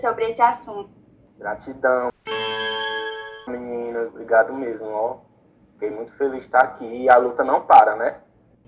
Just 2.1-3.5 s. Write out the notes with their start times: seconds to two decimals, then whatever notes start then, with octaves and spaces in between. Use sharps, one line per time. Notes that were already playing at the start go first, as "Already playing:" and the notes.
2.27 A4 C#5 G6 G#6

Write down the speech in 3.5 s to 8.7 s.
meninas. Obrigado mesmo. Ó. Fiquei muito feliz de estar aqui. E a luta não para, né?